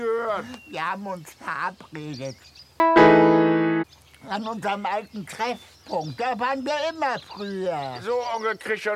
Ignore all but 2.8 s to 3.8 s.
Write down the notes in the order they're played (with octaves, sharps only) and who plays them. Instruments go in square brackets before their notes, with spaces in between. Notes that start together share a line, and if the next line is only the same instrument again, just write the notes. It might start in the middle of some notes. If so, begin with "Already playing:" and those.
Already playing: [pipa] E4
[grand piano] E3 A3 D#4 G#4 B4